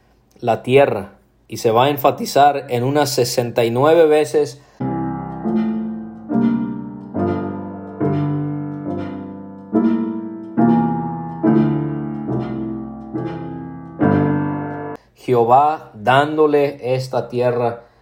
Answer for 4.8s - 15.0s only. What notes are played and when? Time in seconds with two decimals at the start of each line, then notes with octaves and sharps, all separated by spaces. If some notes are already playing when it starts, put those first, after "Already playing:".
Already playing: C2 C3 E3 G3 C4
5.44 A1 A2 F3
6.29 D2 C3 G3 A#3 D4
7.14 G1 G2 F3
8.00 G2 D3 G3
8.85 G2 F3 C4
9.72 A2 G3 A#3 E4 A4
10.57 E2 C3 E3 A#3 F4
11.43 D2 D3 F3 A3 E4
12.28 C2 C3 F3 A3 E4
13.13 F2 C3 E3
13.99 G1 G2 D3 G3 C4